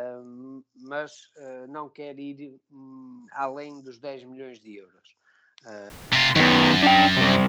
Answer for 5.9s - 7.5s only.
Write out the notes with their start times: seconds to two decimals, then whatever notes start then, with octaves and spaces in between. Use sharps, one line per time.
6.13 C3 F4
6.36 F#2 D#3 B3
6.83 D4 G5
7.17 C3 G3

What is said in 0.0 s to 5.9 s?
mas uh, não quer ir um, além dos 10 milhões de euros.